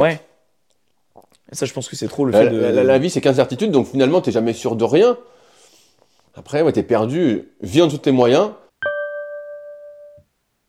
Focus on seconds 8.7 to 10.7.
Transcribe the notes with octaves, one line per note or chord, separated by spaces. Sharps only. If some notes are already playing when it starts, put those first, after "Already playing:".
D5 G6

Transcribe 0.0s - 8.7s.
Ouais. Et ça, je pense que c'est trop le La, fait de. la- vie, c'est qu'incertitude, donc finalement, t'es jamais sûr de rien. Après, ouais, t'es perdu, en dessous de tes moyens,